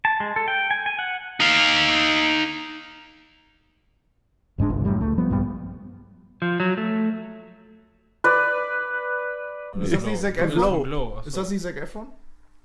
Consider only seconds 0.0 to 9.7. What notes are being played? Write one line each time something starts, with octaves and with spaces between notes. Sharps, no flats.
A5
G#3
A4
G5
G#5
G#5
F#5
D#4 F5
F#1 G#2 G#3 D4
G1 C2
F#2 A2 G3
C#2 A3
F3 G3 B3
A#1 G2 G3 B3
F3
F#3
A3
B4 D5